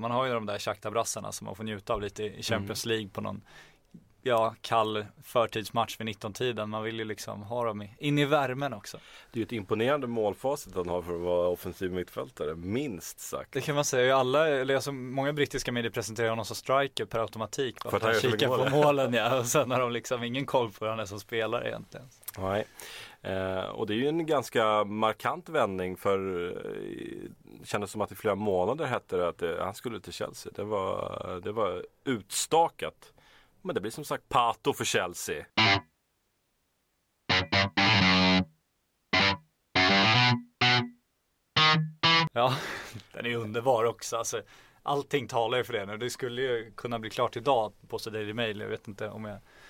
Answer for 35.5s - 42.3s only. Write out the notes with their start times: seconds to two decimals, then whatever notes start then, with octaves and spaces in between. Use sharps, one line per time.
35.58 A2
35.65 G2
37.31 F#2
37.54 G2
37.78 G2
37.85 A2
37.93 G2
38.01 F#2
39.14 F#2
39.20 G2
39.76 F#2
39.89 G2
40.03 A2
40.15 B2
40.62 B2
41.57 D#3
42.04 E3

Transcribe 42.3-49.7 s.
Ja, den är underbar också. Alltså, allting talar ju för det nu. Det skulle ju kunna bli klart idag på Daily Mail. Jag vet inte om jag